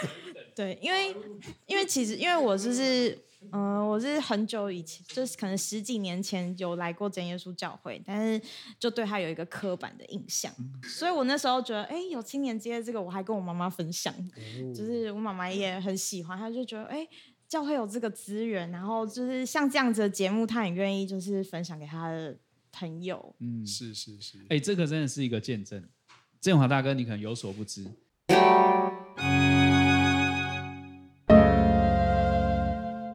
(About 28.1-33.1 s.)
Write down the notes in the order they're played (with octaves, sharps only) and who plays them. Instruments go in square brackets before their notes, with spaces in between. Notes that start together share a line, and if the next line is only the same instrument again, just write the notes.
[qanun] F#3 G3 A3 G4
[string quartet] F#2 C#3 F#5 G#5 D#6
[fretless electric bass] C#2 F#2 C#3 [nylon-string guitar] A3 [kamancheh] C5 F5 [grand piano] D#5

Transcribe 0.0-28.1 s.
对，因为因为其实因为我就是嗯、呃，我是很久以前，就是可能十几年前有来过真耶稣教会，但是就对他有一个刻板的印象，所以我那时候觉得，哎，有青年之夜这个，我还跟我妈妈分享，就是我妈妈也很喜欢，她就觉得，哎，教会有这个资源，然后就是像这样子的节目，她很愿意就是分享给她的朋友。嗯，是是是，哎，这个真的是一个见证。振华大哥，你可能有所不知，